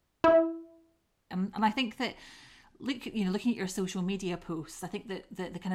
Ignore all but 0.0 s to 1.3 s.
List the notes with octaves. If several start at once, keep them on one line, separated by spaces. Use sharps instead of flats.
E4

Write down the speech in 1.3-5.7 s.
And, and I think that look you know looking at your social media posts i think that the, the kind